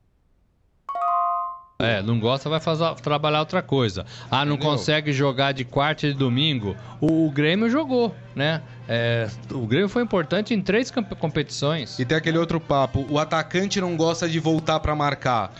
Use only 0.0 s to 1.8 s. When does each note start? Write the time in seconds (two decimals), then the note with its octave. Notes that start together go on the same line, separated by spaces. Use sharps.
0.89 C#6
0.95 F5
1.02 D#6
1.08 C6